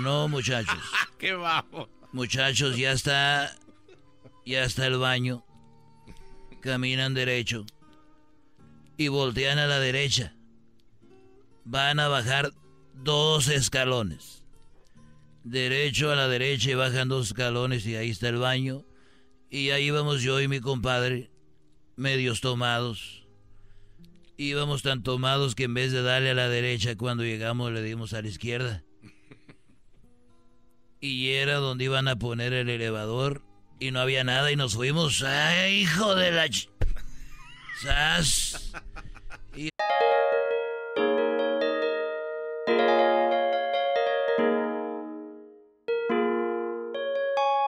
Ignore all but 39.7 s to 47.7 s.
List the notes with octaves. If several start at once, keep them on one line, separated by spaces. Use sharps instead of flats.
D#5 G#5
C#5 F5
A#4 D#5
C#5
A#4
A#4
A#3 D#4 G#4 C#5
A#4
C#5
A#4 D#5
A#4 D#5
A#3 F4 G#4 A#4 D#5
C#5 F5
D#5 G#5
C#5 F5
C#5 F5
C#5 F5
C#5 F5
A#4 D#5
C#5
A#4 D#5
A#3 D#4 G#4
A#4
A#3 F4 G#4
C#5
C#5
G#5 C#6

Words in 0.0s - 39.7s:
no, muchachos. ¡Qué bajo! Muchachos, ya está. Ya está el baño. Caminan derecho. Y voltean a la derecha. Van a bajar dos escalones. Derecho a la derecha y bajan dos escalones y ahí está el baño. Y ahí íbamos yo y mi compadre, medios tomados. Íbamos tan tomados que en vez de darle a la derecha cuando llegamos le dimos a la izquierda. Y era donde iban a poner el elevador y no había nada y nos fuimos. ¡Ay, hijo de la... Ch ¡Sas! Y